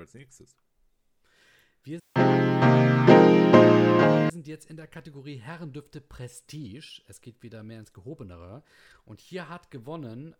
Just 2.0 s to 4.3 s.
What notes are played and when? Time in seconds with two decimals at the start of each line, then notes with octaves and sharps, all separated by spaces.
2.16 C3 F3 G#3 C4 D#4
2.62 C3 D#3 A#3 D#4
3.07 F3 G#3 C4 D#4 A#4
3.53 A#2 F3 G#3 D#4 C5
3.99 D#3 A#3 G#4 C5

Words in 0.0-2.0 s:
als nächstes? Wir